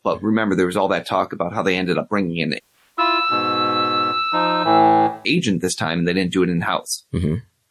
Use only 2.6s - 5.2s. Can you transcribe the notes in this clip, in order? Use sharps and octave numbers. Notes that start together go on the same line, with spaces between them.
E4 F4 E6
G#2 B2
F3 D#4
A2 E3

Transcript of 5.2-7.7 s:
agent this time, and they didn't do it in house.